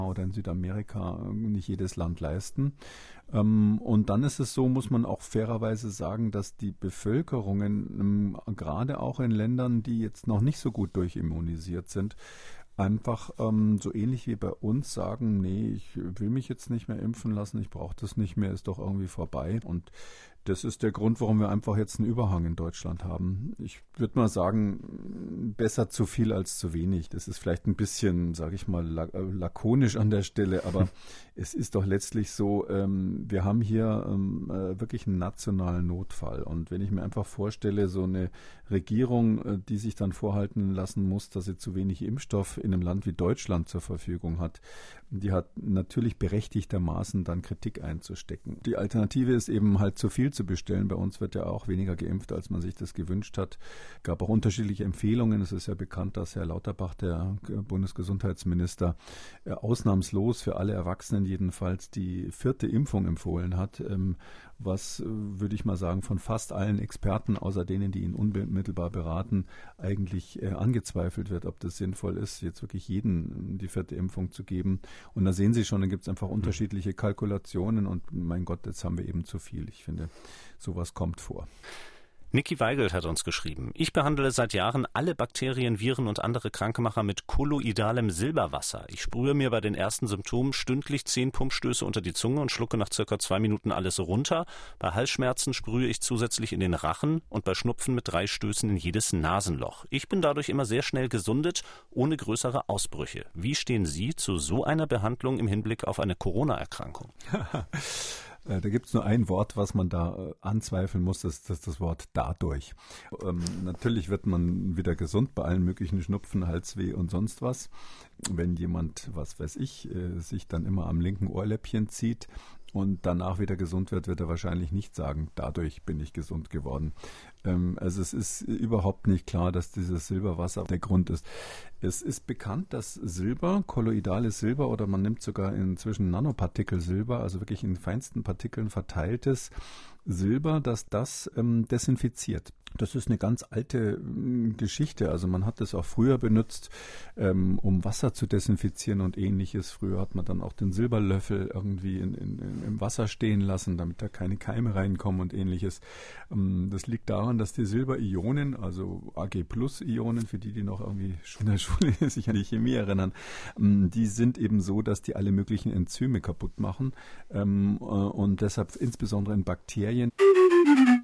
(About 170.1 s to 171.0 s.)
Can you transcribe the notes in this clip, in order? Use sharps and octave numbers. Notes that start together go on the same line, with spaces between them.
G4
F#4
F4
D4
C4
B3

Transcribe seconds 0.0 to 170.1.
oder in Südamerika nicht jedes Land leisten. Ähm, und dann ist es so, muss man auch fairerweise sagen, dass die Bevölkerungen, ähm, gerade auch in Ländern, die jetzt noch nicht so gut durchimmunisiert sind, einfach ähm, so ähnlich wie bei uns sagen, nee, ich will mich jetzt nicht mehr impfen lassen, ich brauche das nicht mehr, ist doch irgendwie vorbei. Und das ist der Grund, warum wir einfach jetzt einen Überhang in Deutschland haben. Ich würde mal sagen, besser zu viel als zu wenig. Das ist vielleicht ein bisschen, sage ich mal, äh, lakonisch an der Stelle, aber es ist doch letztlich so, ähm, wir haben hier ähm, äh, wirklich einen nationalen Notfall. Und wenn ich mir einfach vorstelle, so eine Regierung, äh, die sich dann vorhalten lassen muss, dass sie zu wenig Impfstoff in einem Land wie Deutschland zur Verfügung hat, die hat natürlich berechtigtermaßen dann Kritik einzustecken. Die Alternative ist eben halt zu viel zu bestellen. Bei uns wird ja auch weniger geimpft, als man sich das gewünscht hat. Gab auch unterschiedliche Empfehlungen. Es ist ja bekannt, dass Herr Lauterbach, der Bundesgesundheitsminister, äh, ausnahmslos für alle Erwachsenen jedenfalls die vierte Impfung empfohlen hat, ähm, was, äh, würde ich mal sagen, von fast allen Experten, außer denen, die ihn unmittelbar beraten, eigentlich äh, angezweifelt wird, ob das sinnvoll ist, jetzt wirklich jeden die vierte Impfung zu geben. Und da sehen Sie schon, da gibt es einfach mhm. unterschiedliche Kalkulationen und mein Gott, jetzt haben wir eben zu viel. Ich finde, sowas kommt vor. Niki Weigelt hat uns geschrieben. Ich behandle seit Jahren alle Bakterien, Viren und andere Krankemacher mit kolloidalem Silberwasser. Ich sprühe mir bei den ersten Symptomen stündlich zehn Pumpstöße unter die Zunge und schlucke nach circa zwei Minuten alles runter. Bei Halsschmerzen sprühe ich zusätzlich in den Rachen und bei Schnupfen mit drei Stößen in jedes Nasenloch. Ich bin dadurch immer sehr schnell gesundet, ohne größere Ausbrüche. Wie stehen Sie zu so einer Behandlung im Hinblick auf eine Corona-Erkrankung? Äh, da gibt es nur ein Wort, was man da äh, anzweifeln muss, das ist das Wort dadurch. Ähm, natürlich wird man wieder gesund bei allen möglichen Schnupfen, Halsweh und sonst was. Wenn jemand, was weiß ich, äh, sich dann immer am linken Ohrläppchen zieht, und danach wieder gesund wird, wird er wahrscheinlich nicht sagen, dadurch bin ich gesund geworden. Ähm, also es ist überhaupt nicht klar, dass dieses Silberwasser der Grund ist. Es ist bekannt, dass Silber, kolloidales Silber oder man nimmt sogar inzwischen Nanopartikel Silber, also wirklich in feinsten Partikeln verteiltes Silber, dass das ähm, desinfiziert. Das ist eine ganz alte hm, Geschichte. Also man hat das auch früher benutzt, ähm, um Wasser zu desinfizieren und ähnliches. Früher hat man dann auch den Silberlöffel irgendwie in, in, in, im Wasser stehen lassen, damit da keine Keime reinkommen und ähnliches. Ähm, das liegt daran, dass die Silberionen, also Ag Plus Ionen, für die, die noch irgendwie in der Schule sich an die Chemie erinnern, ähm, die sind eben so, dass die alle möglichen Enzyme kaputt machen ähm, äh, und deshalb insbesondere in Bakterien